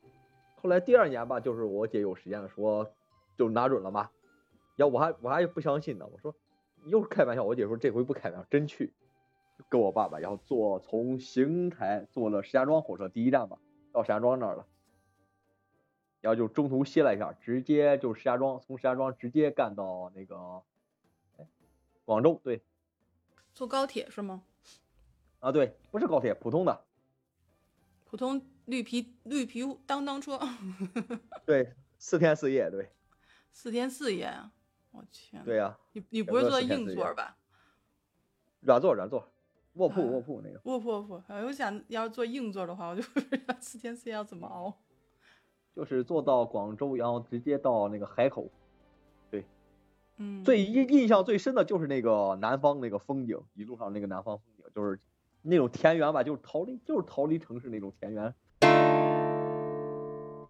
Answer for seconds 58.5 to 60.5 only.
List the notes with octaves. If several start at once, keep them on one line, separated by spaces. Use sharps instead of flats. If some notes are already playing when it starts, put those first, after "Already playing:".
D3 A3 D#4 F4